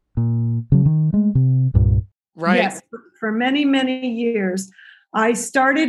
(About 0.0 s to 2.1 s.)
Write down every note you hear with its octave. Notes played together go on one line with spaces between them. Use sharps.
A#2
C#3 F#3
D#3
G#3 A3
C3
C2 G2 A#2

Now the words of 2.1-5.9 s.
right? Yes, for many, many years. I started